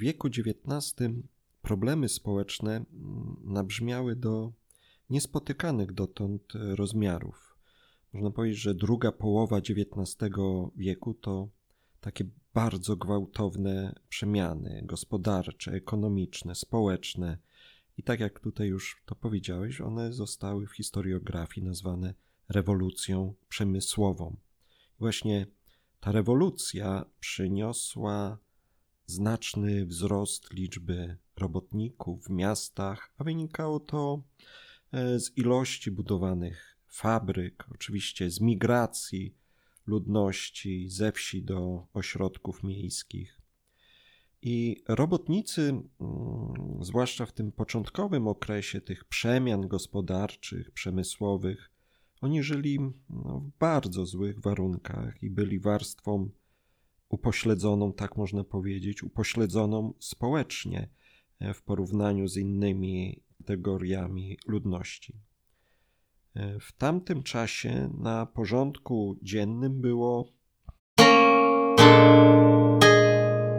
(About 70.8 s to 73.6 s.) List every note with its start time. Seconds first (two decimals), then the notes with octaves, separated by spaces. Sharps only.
70.98 A#3 C#4 A#5
71.78 A#2 G#3 D4 A4
72.81 G#4 D#5 G#5